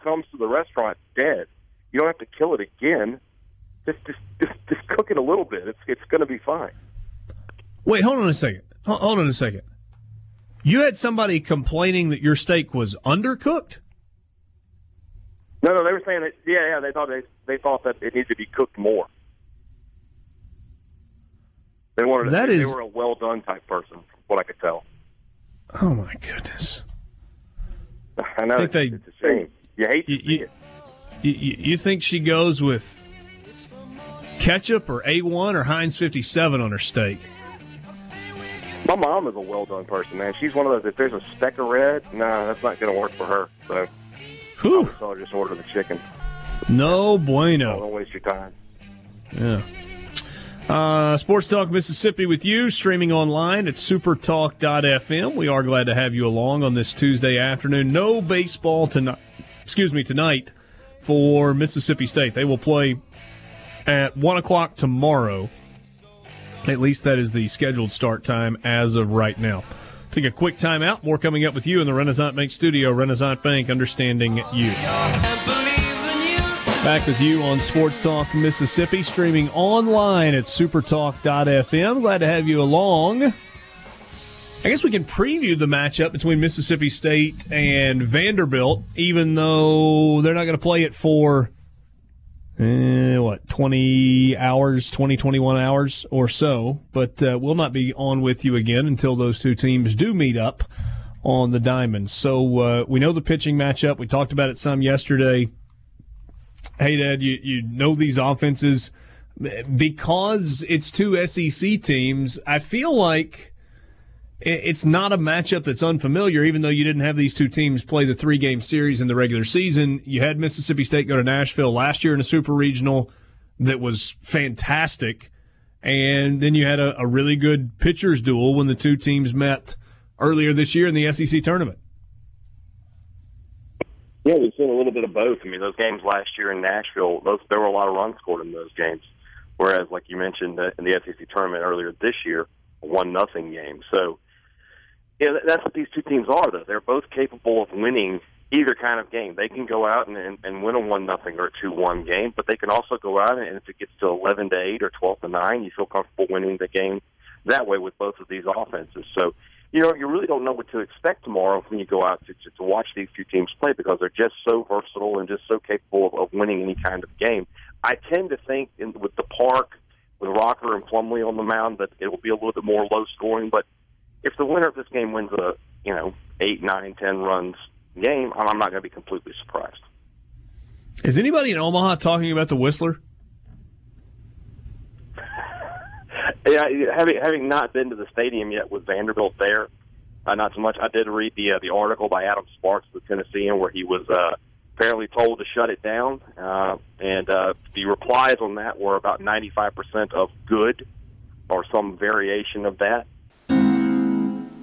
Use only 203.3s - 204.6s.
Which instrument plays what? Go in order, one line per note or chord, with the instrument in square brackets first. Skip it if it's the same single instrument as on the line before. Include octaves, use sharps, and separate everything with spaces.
[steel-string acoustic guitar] D#3 G#3 A#3 C4 E4 F#5